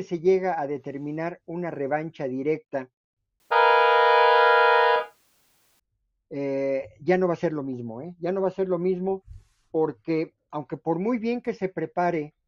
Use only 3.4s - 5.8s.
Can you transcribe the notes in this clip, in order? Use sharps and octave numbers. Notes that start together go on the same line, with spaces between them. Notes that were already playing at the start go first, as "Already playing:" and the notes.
A#4 B4 D#5 F5 G#5 A#5